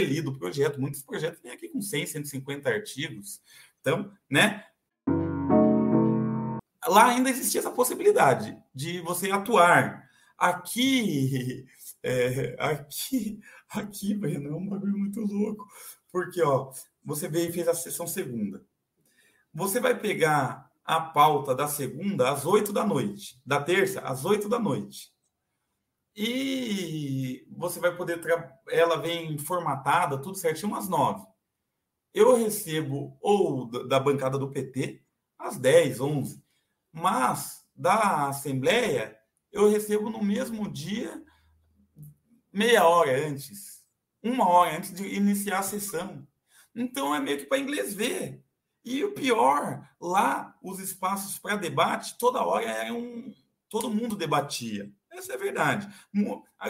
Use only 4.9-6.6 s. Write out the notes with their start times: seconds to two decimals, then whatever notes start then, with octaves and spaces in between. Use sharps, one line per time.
5.07 F#2 C#3 E3
5.49 C#3 F#3 A3 D#4 F#4
5.92 C3 E3 A3